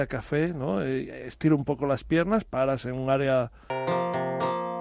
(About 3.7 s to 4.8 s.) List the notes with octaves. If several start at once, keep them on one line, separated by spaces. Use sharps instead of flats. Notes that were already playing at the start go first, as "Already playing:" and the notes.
Already playing: C3 A#4
F3 A#3
C3
F3 A#3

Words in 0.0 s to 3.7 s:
a café, ¿no? Eh, estiro un poco las piernas, paras en un área